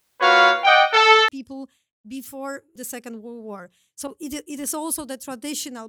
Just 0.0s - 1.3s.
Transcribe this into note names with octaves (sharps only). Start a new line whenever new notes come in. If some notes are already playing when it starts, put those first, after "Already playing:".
A#3 F4 F#4 B4 C#5 F5
D5 D#5 F#5 G5
A4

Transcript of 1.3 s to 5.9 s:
people before the Second World War. So it, it is also the traditional